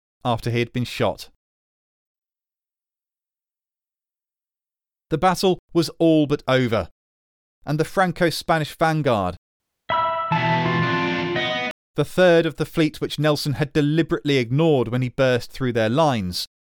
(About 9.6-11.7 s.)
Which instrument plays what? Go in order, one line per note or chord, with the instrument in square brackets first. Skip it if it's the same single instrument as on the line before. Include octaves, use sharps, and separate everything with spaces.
[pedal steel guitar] E5 B5 E6
[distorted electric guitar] E2 B2 [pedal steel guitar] E5 A5
[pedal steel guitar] F4
[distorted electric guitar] F2 D4
[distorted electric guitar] B3 [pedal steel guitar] D#5